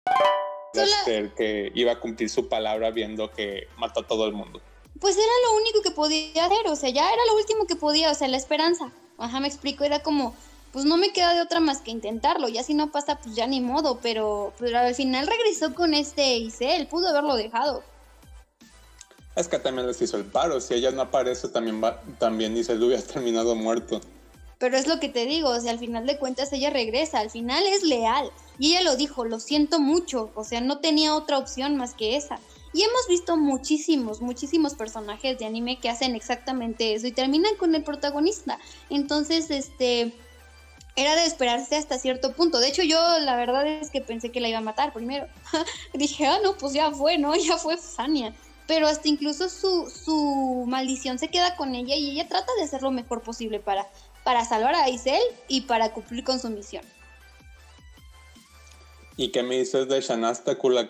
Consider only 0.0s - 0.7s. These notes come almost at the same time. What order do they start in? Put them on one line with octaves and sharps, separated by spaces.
F#5 G5 C6 D5 B5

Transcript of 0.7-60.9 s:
quiera ser, que iba a cumplir su palabra viendo que mató a todo el mundo. Pues era lo único que podía hacer, o sea, ya era lo último que podía, o sea, la esperanza. Ajá, me explico, era como, pues no me queda de otra más que intentarlo. Ya si no pasa, pues ya ni modo, pero, pero al final regresó con este Isel, pudo haberlo dejado. Es que también les hizo el paro, si ella no aparece también va, también Isel hubiera terminado muerto. Pero es lo que te digo, o sea, al final de cuentas ella regresa, al final es leal. Y ella lo dijo, lo siento mucho, o sea, no tenía otra opción más que esa. Y hemos visto muchísimos, muchísimos personajes de anime que hacen exactamente eso y terminan con el protagonista. Entonces, este, era de esperarse hasta cierto punto. De hecho, yo la verdad es que pensé que la iba a matar primero. Dije, ah, no, pues ya fue, ¿no? Ya fue Fania. Pero hasta incluso su, su maldición se queda con ella y ella trata de hacer lo mejor posible para, para salvar a Isel y para cumplir con su misión. ¿Y qué me dices de Shanastakula